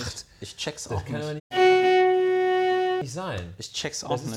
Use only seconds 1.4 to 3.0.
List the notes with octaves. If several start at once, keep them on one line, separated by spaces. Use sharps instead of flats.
F#4
F#4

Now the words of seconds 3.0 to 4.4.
nicht sein. Ich check's auch Das nicht.